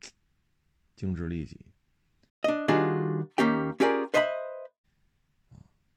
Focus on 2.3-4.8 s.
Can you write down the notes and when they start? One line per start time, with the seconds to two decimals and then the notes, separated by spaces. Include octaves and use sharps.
2.44 D4 D#5
2.68 D#3 G3 D4 F4 F#4 G#4
3.38 D#2 G3 A#3 C#4 G4 G5
3.80 C#4 F4 G4 G#4 A#4 D5
4.14 B4 C5 D#5 E5 A5 B5